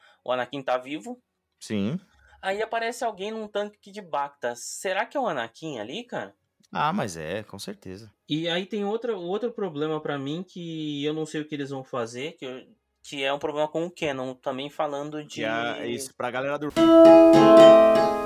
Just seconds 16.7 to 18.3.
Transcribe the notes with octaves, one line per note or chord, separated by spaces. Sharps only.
E4
G#4
A3 C4 G#4
G4 D#5
G#4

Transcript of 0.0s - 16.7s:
o Anakin tá vivo. Sim. Aí aparece alguém num tanque de Bacta. Será que é o Anakin ali, cara? Ah, mas é, com certeza. E aí tem outra, outro problema pra mim que eu não sei o que eles vão fazer, que, eu- que é um problema com o Canon, também falando de é isso pra galera do